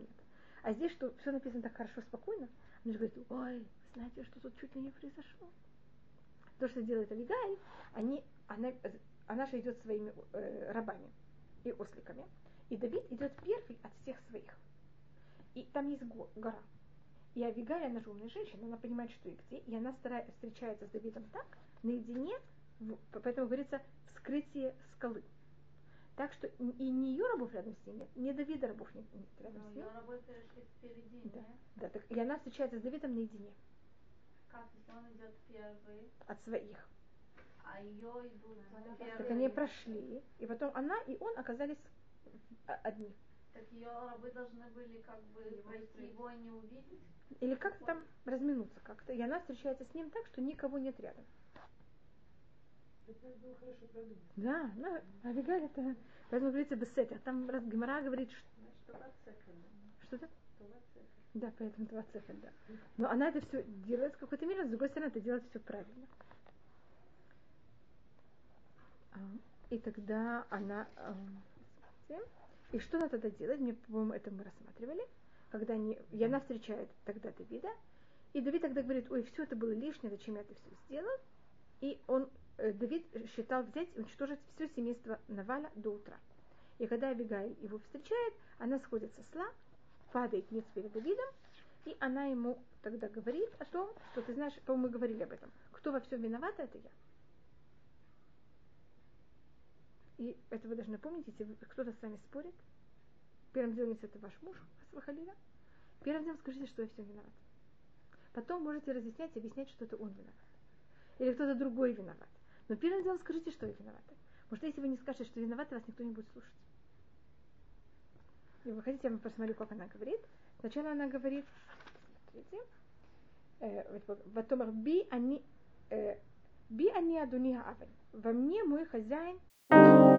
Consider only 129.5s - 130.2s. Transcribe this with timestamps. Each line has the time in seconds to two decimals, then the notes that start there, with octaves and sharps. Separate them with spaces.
129.71 D3 G3 C4 D#4